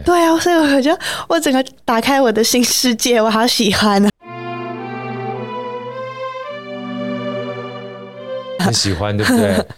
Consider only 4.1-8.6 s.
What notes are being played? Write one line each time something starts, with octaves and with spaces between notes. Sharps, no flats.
B2 A3 F4
G4
B4
C5
B2 G3 B3 D5
C5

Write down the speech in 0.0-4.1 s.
对啊，所以我觉得我整个打开我的新世界，我好喜欢啊！